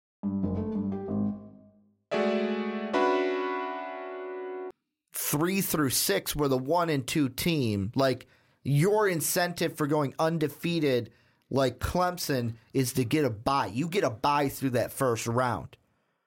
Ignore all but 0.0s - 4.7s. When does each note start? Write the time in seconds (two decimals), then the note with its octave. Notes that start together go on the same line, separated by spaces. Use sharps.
0.23 G2
0.43 F#1
0.57 A3
0.75 G2
0.92 G4
1.08 G#1
2.11 G#3 A3 F#4 G#4 D5 E5
2.93 C#4 D4 F#4 B4 E5 B5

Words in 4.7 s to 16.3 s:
three through six, where the one and two team, like your incentive for going undefeated, like Clemson, is to get a bye. You get a bye through that first round.